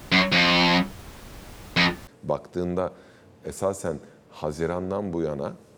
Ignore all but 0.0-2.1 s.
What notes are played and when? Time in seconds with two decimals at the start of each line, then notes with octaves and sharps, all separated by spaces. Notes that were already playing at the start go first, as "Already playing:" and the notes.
0.12 F#2
0.32 F2
1.77 F2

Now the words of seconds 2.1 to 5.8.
baktığında esasen Haziran'dan bu yana